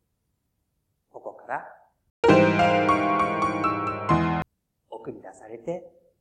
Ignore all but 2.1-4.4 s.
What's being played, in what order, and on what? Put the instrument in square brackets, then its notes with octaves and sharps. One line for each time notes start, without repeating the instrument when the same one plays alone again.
[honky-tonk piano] A#4
G#2 E3 G3 C5
F5
C#6
C#6
C#6
E6
E6
E2 E3 G#3 C6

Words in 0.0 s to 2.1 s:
ここから